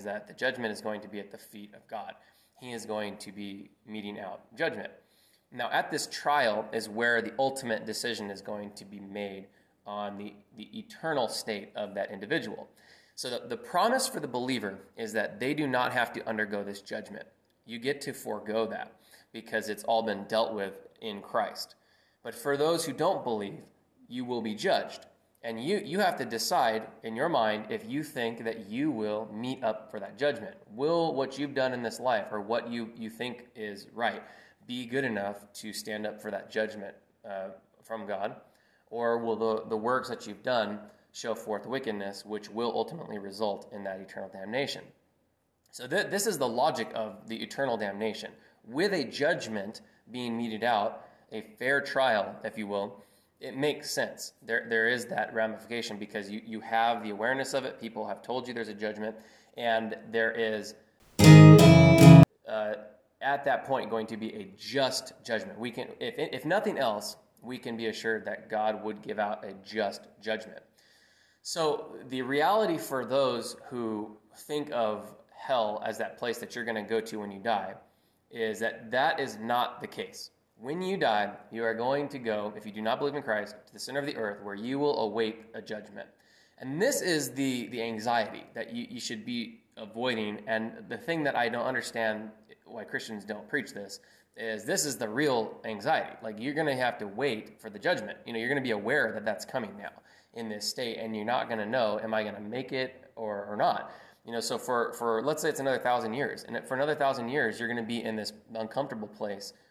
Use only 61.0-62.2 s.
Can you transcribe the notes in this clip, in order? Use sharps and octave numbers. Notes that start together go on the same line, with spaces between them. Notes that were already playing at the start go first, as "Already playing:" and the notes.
G#2 D#3 G#4
F#2 C#3 E3 E4
F#2 C#3 E3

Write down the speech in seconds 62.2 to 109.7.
uh, at that point, going to be a just judgment. We can, if, if nothing else, we can be assured that God would give out a just judgment. So, the reality for those who think of hell as that place that you're going to go to when you die is that that is not the case. When you die, you are going to go, if you do not believe in Christ, to the center of the earth where you will await a judgment. And this is the, the anxiety that you, you should be avoiding. And the thing that I don't understand why Christians don't preach this is this is the real anxiety. Like you're going to have to wait for the judgment. You know, you're going to be aware that that's coming now in this state, and you're not going to know, am I going to make it or, or not? You know, so for, for let's say it's another thousand years, and for another thousand years, you're going to be in this uncomfortable place,